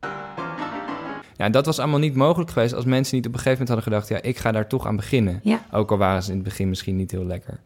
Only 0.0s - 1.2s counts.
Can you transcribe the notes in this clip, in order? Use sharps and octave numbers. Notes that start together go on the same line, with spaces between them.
D2 A#2 G3 A#4 E6 F#6
E2 F3 C#4 C6 D6 F6
G#2 D4 D#4 F4 A5 E6
A3 A#3 D4 G4
D#2 A2 E3 D4 C6
G#3 C#4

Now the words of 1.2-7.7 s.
Ja, dat was allemaal niet mogelijk geweest als mensen niet op een gegeven moment hadden gedacht... ja, ik ga daar toch aan beginnen. Ja. Ook al waren ze in het begin misschien niet heel lekker.